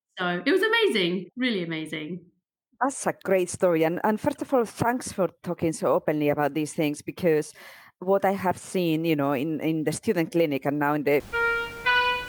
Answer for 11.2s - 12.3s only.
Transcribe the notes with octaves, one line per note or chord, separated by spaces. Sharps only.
A#4
B4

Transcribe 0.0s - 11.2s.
So it was amazing, really amazing. That's a great story. And, and first of all, thanks for talking so openly about these things because what I have seen, you know, in, in the student clinic and now in the